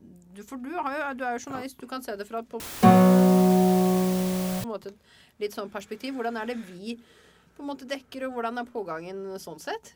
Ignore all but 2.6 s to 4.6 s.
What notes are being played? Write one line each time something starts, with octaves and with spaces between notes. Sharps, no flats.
B2 F#3 F#5